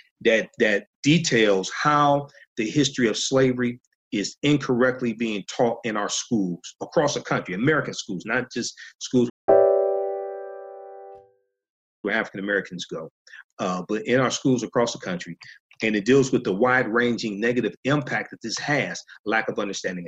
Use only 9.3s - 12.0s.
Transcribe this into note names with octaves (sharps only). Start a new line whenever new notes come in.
G4 B4 C#5 D5 E5 G5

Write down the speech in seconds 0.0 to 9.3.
that, that details how the history of slavery is incorrectly being taught in our schools across the country, American schools, not just schools